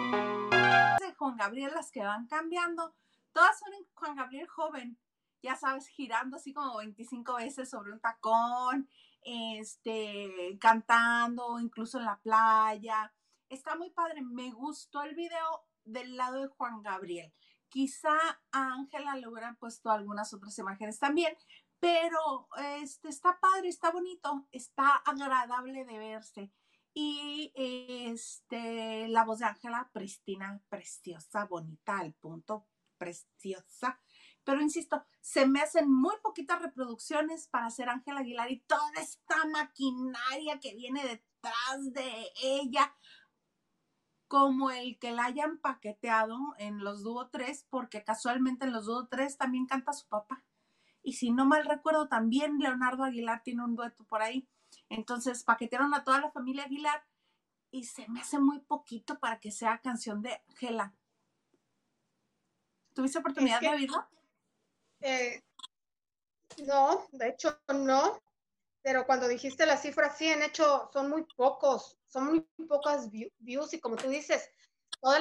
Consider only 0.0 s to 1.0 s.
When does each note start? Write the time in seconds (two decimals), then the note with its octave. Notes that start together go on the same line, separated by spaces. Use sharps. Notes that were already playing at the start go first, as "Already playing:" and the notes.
Already playing: B2 B5 C6 D6 D#6
0.13 G#3
0.52 B2 F5 G#5
0.63 G5
0.71 F5 G#5